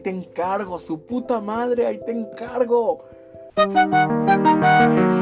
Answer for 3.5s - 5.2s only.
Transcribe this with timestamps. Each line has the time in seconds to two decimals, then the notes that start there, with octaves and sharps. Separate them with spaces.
3.57 G3 D#5
3.75 D#4 F#5
3.92 D#3 F#5
4.10 A#3
4.28 G3 G5
4.45 D#4 A#5
4.62 D#3 F#5
4.80 A#3
4.97 F#3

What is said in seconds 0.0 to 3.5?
te encargo, su puta madre, ahí te encargo.